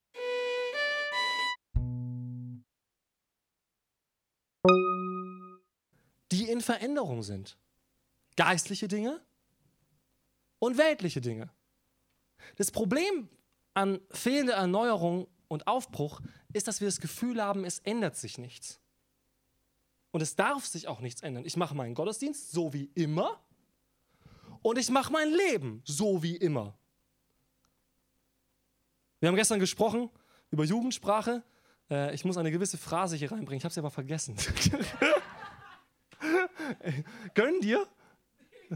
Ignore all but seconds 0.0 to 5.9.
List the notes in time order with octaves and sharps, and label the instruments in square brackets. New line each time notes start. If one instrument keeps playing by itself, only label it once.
[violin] B4
D5
B5
[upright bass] B2
[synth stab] F#3 D#6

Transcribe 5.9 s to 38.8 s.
die in Veränderung sind. Geistliche Dinge und weltliche Dinge. Das Problem an fehlender Erneuerung und Aufbruch ist, dass wir das Gefühl haben, es ändert sich nichts. Und es darf sich auch nichts ändern. Ich mache meinen Gottesdienst so wie immer und ich mache mein Leben so wie immer. Wir haben gestern gesprochen über Jugendsprache. Äh, ich muss eine gewisse Phrase hier reinbringen. Ich habe sie aber vergessen. Gönn dir?